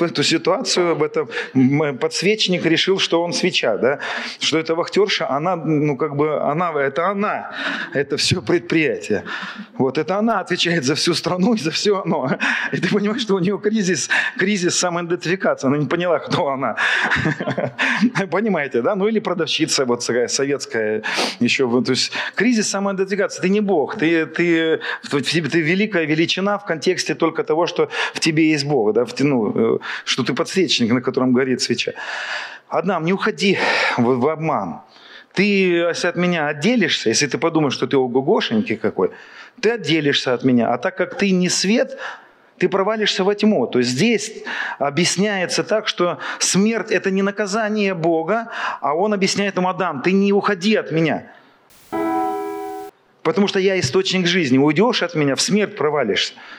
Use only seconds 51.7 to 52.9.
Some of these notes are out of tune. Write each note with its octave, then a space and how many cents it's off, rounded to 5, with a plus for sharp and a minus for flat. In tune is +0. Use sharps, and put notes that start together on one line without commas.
E4 -5 G#4 -40 F#5 +30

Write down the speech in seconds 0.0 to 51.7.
эту ситуацию, в этом подсвечник решил, что он свеча, да? что это вахтерша, она, ну как бы, она, это она, это все предприятие. Вот это она отвечает за всю страну и за все оно. И ты понимаешь, что у нее кризис, кризис самоидентификации, она не поняла, кто она. Понимаете, да? Ну или продавщица вот такая советская еще, то есть кризис самоидентификации. Ты не Бог, ты, ты, ты, ты великая величина в контексте только того, что в тебе есть Бог, да, втянул, э, что ты подсвечник, на котором горит свеча. Адам, не уходи в, в обман. Ты, от меня отделишься, если ты подумаешь, что ты ого-гошенький какой, ты отделишься от меня. А так как ты не свет, ты провалишься во тьму. То есть здесь объясняется так, что смерть– это не наказание Бога, а он объясняет ему, Адам, ты не уходи от меня,